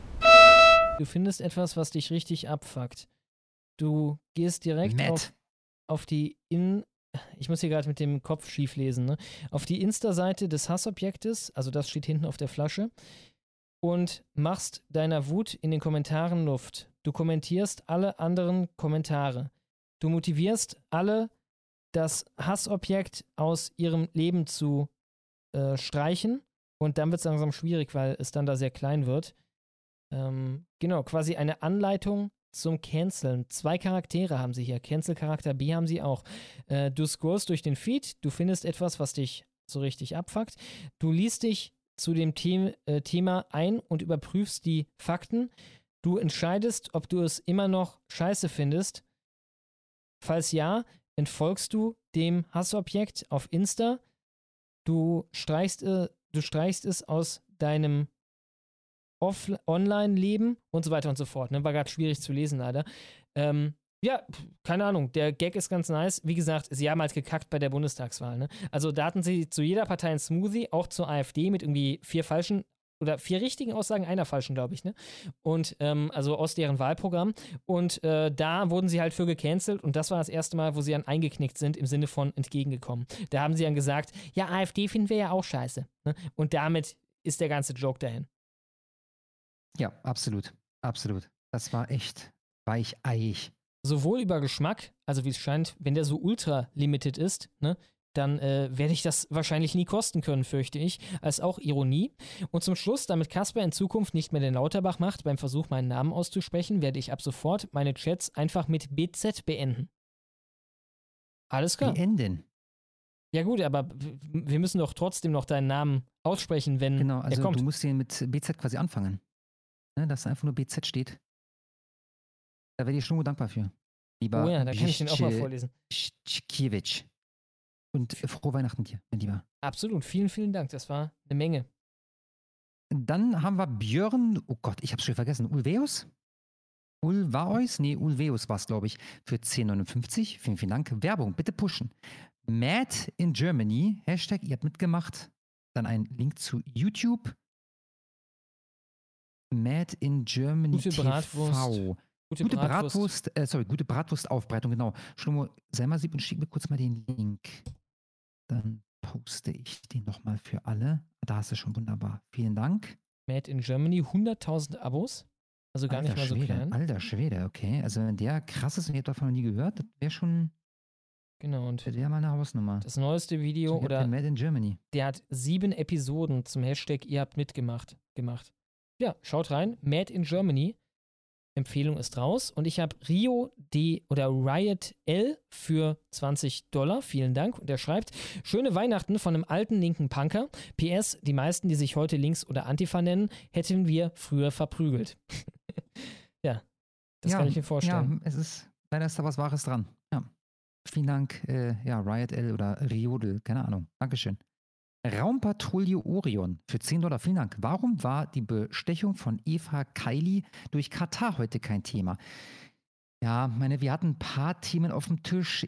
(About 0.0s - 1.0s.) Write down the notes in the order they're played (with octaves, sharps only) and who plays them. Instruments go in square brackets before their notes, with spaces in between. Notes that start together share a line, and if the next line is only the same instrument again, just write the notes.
[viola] E5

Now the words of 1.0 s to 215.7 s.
Du findest etwas, was dich richtig abfuckt. Du gehst direkt auf, auf die in. Ich muss hier gerade mit dem Kopf schief lesen, ne? Auf die Insta-Seite des Hassobjektes, also das steht hinten auf der Flasche, und machst deiner Wut in den Kommentaren Luft. Du kommentierst alle anderen Kommentare. Du motivierst alle, das Hassobjekt aus ihrem Leben zu äh, streichen. Und dann wird es langsam schwierig, weil es dann da sehr klein wird. Ähm, genau, quasi eine Anleitung zum Canceln. Zwei Charaktere haben sie hier. Cancel-Charakter B haben sie auch. Äh, du scrollst durch den Feed, du findest etwas, was dich so richtig abfuckt. Du liest dich zu dem The äh, Thema ein und überprüfst die Fakten. Du entscheidest, ob du es immer noch scheiße findest. Falls ja, entfolgst du dem Hassobjekt auf Insta. Du streichst, äh, du streichst es aus deinem Off Online-Leben und so weiter und so fort. Ne? War gerade schwierig zu lesen, leider. Ähm, ja, keine Ahnung. Der Gag ist ganz nice. Wie gesagt, sie haben halt gekackt bei der Bundestagswahl. Ne? Also da hatten sie zu jeder Partei ein Smoothie, auch zur AfD mit irgendwie vier falschen oder vier richtigen Aussagen, einer falschen, glaube ich, ne? Und ähm, also aus deren Wahlprogramm. Und äh, da wurden sie halt für gecancelt und das war das erste Mal, wo sie dann eingeknickt sind im Sinne von entgegengekommen. Da haben sie dann gesagt, ja, AfD finden wir ja auch scheiße. Ne? Und damit ist der ganze Joke dahin. Ja, absolut. Absolut. Das war echt weicheiig. sowohl über Geschmack, also wie es scheint, wenn der so ultra limited ist, ne, dann äh, werde ich das wahrscheinlich nie kosten können, fürchte ich, als auch Ironie. Und zum Schluss, damit Kasper in Zukunft nicht mehr den Lauterbach macht, beim Versuch, meinen Namen auszusprechen, werde ich ab sofort meine Chats einfach mit BZ beenden. Alles klar. Beenden. Ja gut, aber wir müssen doch trotzdem noch deinen Namen aussprechen, wenn Genau, er also kommt. du musst den mit BZ quasi anfangen. Ne, dass da einfach nur BZ steht. Da wäre dir Schlumo dankbar für. Lieber Oh ja, da kann ich den auch mal vorlesen. Bzickiewicz. Und frohe Weihnachten dir, mein Lieber. Absolut, vielen, vielen Dank. Das war eine Menge. Dann haben wir Björn, oh Gott, ich hab's schon vergessen, Ulveus? Ulvaeus? Nee, Ulveus war's, glaube ich, für 10,59. Vielen, vielen Dank. Werbung, bitte pushen. Mad in Germany, Hashtag, ihr habt mitgemacht. Dann ein Link zu YouTube. Mad in Germany Gute TV. Bratwurst. Gute, Gute Bratwurst, Bratwurst. äh, sorry, gute Bratwurstaufbereitung, genau. Schlomo, sei mal lieb und schick mir kurz mal den Link. Dann poste ich den nochmal für alle. Da hast du schon wunderbar. Vielen Dank. Made in Germany, 100.000 Abos. Also gar Alter nicht mal so Schwede, klein. Alter Schwede, okay. Also wenn der krass ist und ihr habt davon noch nie gehört, das wäre schon Genau, und wär mal eine Hausnummer. das neueste Video So, oder Made in Germany. der hat sieben Episoden zum Hashtag ihr habt mitgemacht gemacht. Ja, schaut rein. Made in Germany. Empfehlung ist raus. Und ich habe Rio D oder Riot L für 20 Dollar. Vielen Dank. Und er schreibt: Schöne Weihnachten von einem alten linken Punker. PS: Die meisten, die sich heute links oder Antifa nennen, hätten wir früher verprügelt. ja. Das ja, kann ich mir vorstellen. Ja, es ist, leider ist da was Wahres dran. Ja. Vielen Dank, äh, ja, Riot L oder Riodel, keine Ahnung. Dankeschön. Raumpatrouille Orion für 10 Dollar. Vielen Dank. Warum war die Bestechung von Eva Kaili durch Katar heute kein Thema? Ja, meine, wir hatten ein paar Themen auf dem Tisch.